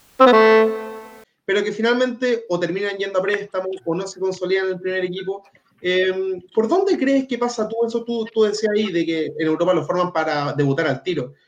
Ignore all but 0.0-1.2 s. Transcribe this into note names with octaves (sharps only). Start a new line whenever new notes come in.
C4
B3
A3